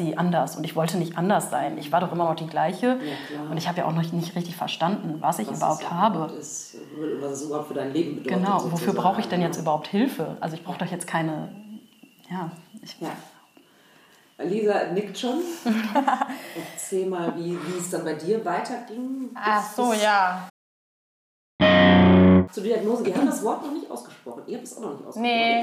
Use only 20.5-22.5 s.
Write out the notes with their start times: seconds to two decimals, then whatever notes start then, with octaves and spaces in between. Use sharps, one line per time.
21.61 F#2 D#5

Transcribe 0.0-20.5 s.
sie anders. Und ich wollte nicht anders sein. Ich war doch immer noch die gleiche. klar. und ich habe ja auch noch nicht richtig verstanden, was ich Was überhaupt habe. Ist, was es überhaupt für dein Leben bedeutet. Genau, wofür sozusagen. brauche ich denn jetzt überhaupt Hilfe? Also ich brauche doch jetzt keine, ja, ich, Ja. Lisa nickt schon. Erzähl mal, wie, wie es dann bei dir weiterging. Ach so, ja.